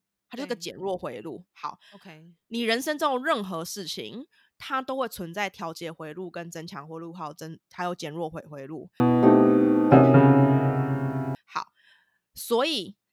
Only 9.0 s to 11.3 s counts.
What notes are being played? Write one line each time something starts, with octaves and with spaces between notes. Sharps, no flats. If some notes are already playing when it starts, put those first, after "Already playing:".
Already playing: B2 E4 D#5
A3 C4 D#4 G4
C3 C#4 F#4 A#4 D#5
C#3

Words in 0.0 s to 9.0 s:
它就是个对减弱回路。好，OK，你人生中任何事情，它都会存在调节回路、跟增强回路，还有增还有减弱回回路。